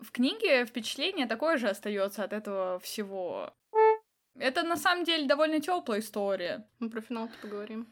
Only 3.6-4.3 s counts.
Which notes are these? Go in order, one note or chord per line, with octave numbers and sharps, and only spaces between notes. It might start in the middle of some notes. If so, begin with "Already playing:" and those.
A4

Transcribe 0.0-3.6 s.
В книге впечатление такое же остается от этого всего.